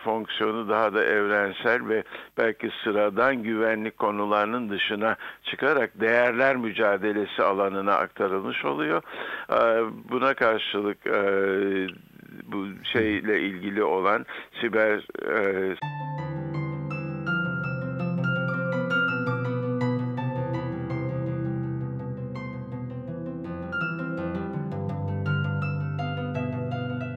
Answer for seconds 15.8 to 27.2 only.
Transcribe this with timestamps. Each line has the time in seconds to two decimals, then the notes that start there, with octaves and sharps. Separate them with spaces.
15.81 D3 A5
16.00 C4
16.18 E2 B5
16.36 G3
16.54 D3 C6
16.72 C4
16.90 E2 E6
17.08 G3
17.26 F3 F6
17.45 C3
17.63 C3 E6
17.81 C4
17.99 F3 E6
18.18 C3
18.24 F6
18.35 C3
18.48 D6
18.53 C4
18.72 B3 B5
18.90 B3 F6
19.08 B2 E6
19.26 B2 D6
19.44 B3 B5
19.62 B3
19.81 B2 B5
19.99 B2
20.17 C3 A5
20.36 E2
20.53 E2 B5
20.72 G3
20.90 C3 C6
21.09 E2
21.26 E2
21.45 G3
21.63 A3
21.81 B2
21.99 B2
22.17 C4
22.35 A3 C6
22.53 B2
22.72 B2
22.90 C4
23.07 E3
23.26 C4
23.44 F2
23.62 G3
23.72 F6
23.80 E3 E6
23.99 C4
24.17 F2
24.35 G3
24.53 D3
24.71 G2
24.89 G2
25.08 A3
25.26 D3 F6
25.44 G2
25.61 G2 E6
25.80 A3
25.98 B3 F5
26.17 B3
26.34 B2 E5
26.52 B2
26.71 B3 F5
26.89 B3
27.01 E5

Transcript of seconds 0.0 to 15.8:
fonksiyonu daha da evrensel ve belki sıradan güvenlik konularının dışına çıkarak değerler mücadelesi alanına aktarılmış oluyor. E, buna karşılık bu şeyle ilgili olan siber e,